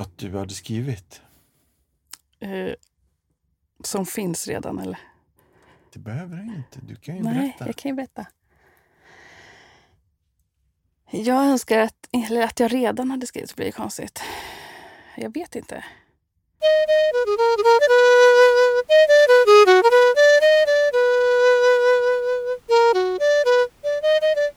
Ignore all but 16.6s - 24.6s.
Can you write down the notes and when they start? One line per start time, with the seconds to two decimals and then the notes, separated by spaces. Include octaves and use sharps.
16.62 D#5
16.88 D#5
17.13 B4
17.26 G#4
17.37 A#4
17.57 G#4
17.64 A#4
17.80 D5
17.89 B4
18.89 D#5
19.08 D5
19.28 B4
19.46 G#4
19.66 F#4
19.83 A#4
19.91 B4
20.16 D5
20.41 D#5
20.66 D5
20.93 B4
22.69 A#4
22.94 F#4
23.19 D5
23.45 B4
23.84 D5
24.02 D#5
24.22 D#5
24.36 D5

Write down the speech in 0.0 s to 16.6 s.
att du hade skrivit? Eh, som finns redan, eller? Det behöver jag inte. Du kan ju Nej, berätta. jag kan ju berätta. Jag önskar att, eller att jag redan hade skrivit, så blir det konstigt. Jag vet inte.